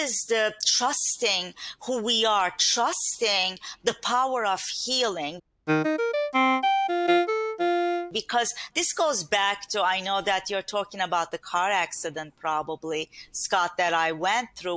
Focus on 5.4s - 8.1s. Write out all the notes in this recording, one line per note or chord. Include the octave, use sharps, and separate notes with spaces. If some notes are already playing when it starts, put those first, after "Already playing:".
D#3
D#4
A#4
D5
C4
G5
F4
F4
A4
F4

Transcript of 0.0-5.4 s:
is the trusting who we are, trusting the power of healing,